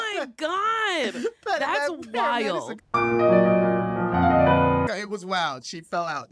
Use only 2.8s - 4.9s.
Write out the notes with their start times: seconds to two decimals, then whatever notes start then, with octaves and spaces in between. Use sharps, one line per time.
2.94 A#2 D6
3.11 A#2
3.19 D#5
3.28 F#3 D5
3.44 A#2 D#5
3.62 A#2
3.79 A#2
3.96 F3
4.12 F2 F#5
4.22 F5
4.29 D3 D#5
4.39 D5
4.46 F2 B4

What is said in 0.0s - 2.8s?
my god, But that's that- wild.